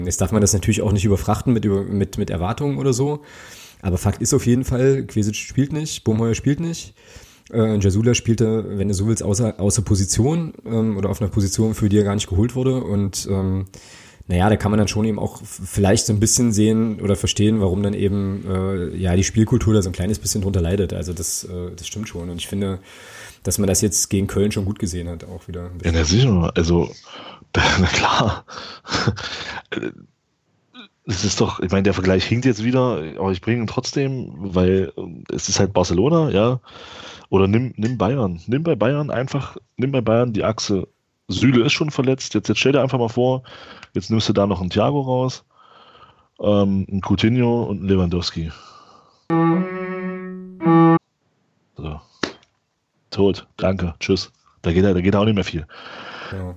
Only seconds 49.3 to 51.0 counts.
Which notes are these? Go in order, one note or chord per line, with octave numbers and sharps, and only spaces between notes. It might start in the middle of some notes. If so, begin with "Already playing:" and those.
Already playing: E3
F#3
E3